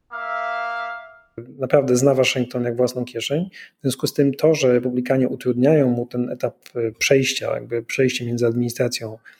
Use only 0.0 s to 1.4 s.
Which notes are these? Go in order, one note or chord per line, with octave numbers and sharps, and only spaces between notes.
A#3 E5 F5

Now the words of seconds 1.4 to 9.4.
naprawdę zna Waszyngton jak własną kieszeń. W związku z tym to, że republikanie utrudniają mu ten etap e, przejścia, jakby przejście między administracją